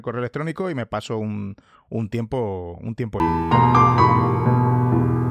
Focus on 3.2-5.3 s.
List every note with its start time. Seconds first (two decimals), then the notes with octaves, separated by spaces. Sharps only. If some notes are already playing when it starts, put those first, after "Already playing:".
Already playing: E2 A5 B5
3.51 B2 A#5 C6
3.75 C6 D6
3.98 E2 B5 C#6
4.46 B2
4.92 E2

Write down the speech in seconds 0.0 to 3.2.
correo electrónico y me paso un, un, tiempo, un tiempo